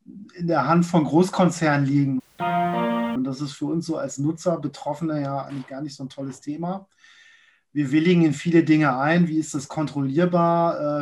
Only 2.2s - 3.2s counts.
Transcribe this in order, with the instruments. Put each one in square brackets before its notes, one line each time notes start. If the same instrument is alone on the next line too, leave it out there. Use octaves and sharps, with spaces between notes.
[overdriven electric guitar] F3 [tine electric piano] F5 A#5 D#6
[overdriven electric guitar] A#3 [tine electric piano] D5 A#5 D6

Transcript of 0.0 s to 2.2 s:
in der Hand von Großkonzernen liegen.